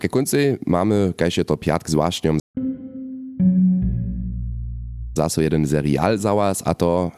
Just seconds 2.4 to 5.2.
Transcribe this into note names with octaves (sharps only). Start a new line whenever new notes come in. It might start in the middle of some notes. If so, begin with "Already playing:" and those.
C4
F#3
A#1